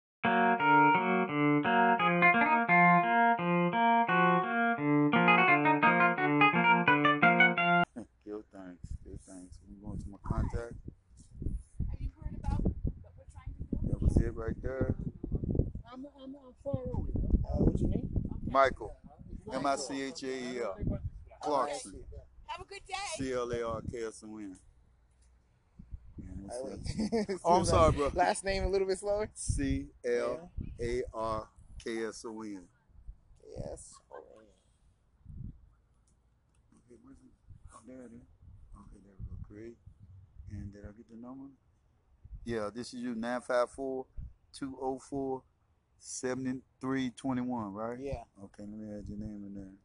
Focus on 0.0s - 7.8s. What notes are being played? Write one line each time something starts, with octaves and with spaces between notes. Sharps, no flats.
F#3 A#3
D3 A#4
F#3 A#3
D3
F#3 A#3
F3 G#4
F4
A#3
D4
D#4
F3 F4
A#3
F3
A#3
F3 F#4
A#3
D3
F3 A#3
G#4
F#4
D3 F4
D#4
F3 A#3 D#4
F4
D3 F#4
G#4
F3 A#3
A#4
D3 B4
D5
F3 A#3 F5
F#5
F3 F5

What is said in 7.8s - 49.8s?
Give thanks. Give thanks. I'm going to my contact. Have you heard about what we're trying to do? That was it right there. I'm, I'm, I'm far away. Uh, what's your name? Michael. M I C H A E L. Clarkson. Have a good day. C L A R K S O N. Man, All what's right, that? wait. Oh, I'm sorry, bro. Last name a little bit slower. C L A R K S O N. Yes. Oh, Oh, there it is. Okay, there we go. Create. And did I get the number? Yeah, this is you 954 204 7321, right? Yeah, Okay, let me add your name in there.